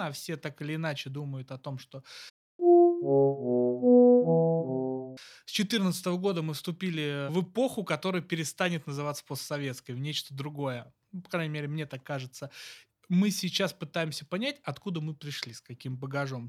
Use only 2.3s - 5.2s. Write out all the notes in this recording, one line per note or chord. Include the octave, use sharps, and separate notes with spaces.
F4
C#3
B2
B3
E3
C3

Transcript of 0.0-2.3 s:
а все так или иначе думают о том, что